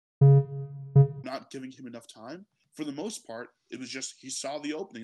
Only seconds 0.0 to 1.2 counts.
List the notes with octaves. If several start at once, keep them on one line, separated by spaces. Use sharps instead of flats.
C#3
C#3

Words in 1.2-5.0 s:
not giving him enough time. For the most part, it was just he saw the opening.